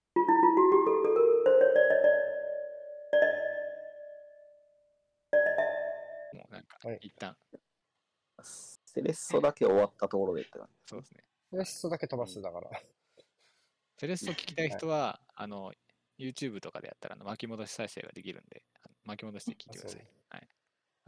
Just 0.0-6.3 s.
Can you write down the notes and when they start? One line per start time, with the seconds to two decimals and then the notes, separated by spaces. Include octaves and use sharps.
0.16 F4
0.29 E4
0.43 F4
0.57 F#4
0.72 G4
0.87 A4
1.05 A4
1.16 A#4
1.46 C5
1.61 C#5
1.76 D5
1.90 D#5
2.04 D5
3.13 D5
3.22 D#5
5.33 D5
5.46 D#5
5.58 E5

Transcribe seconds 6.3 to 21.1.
もうなんかはい、一旦。セレッソだけ終わったところでって感じ。そうですね。レッソだけ飛ばすだから。セレッソ聞きたい人は、あの、YouTube とかでやったらあの巻き戻し再生ができるんで、あの巻き戻して聞いてください。はい。